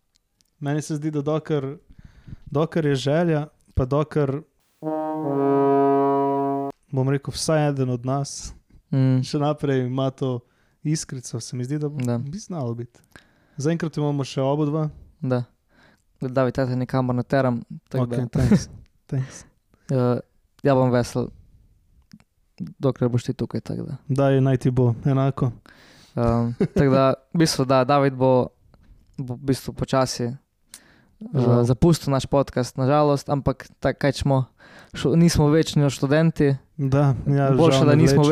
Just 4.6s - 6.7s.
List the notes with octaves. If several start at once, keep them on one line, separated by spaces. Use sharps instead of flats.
D#3
C#3